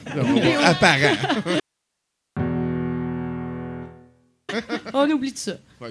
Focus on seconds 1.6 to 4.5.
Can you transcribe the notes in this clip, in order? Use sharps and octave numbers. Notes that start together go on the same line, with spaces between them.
E2 B2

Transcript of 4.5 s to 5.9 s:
On oublie tout ça.